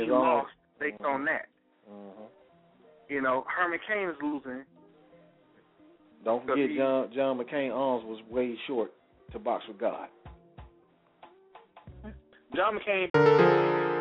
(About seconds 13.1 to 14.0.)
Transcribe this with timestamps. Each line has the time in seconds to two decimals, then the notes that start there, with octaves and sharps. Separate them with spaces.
13.14 D3 A#4
13.26 A4
13.39 F3 G#4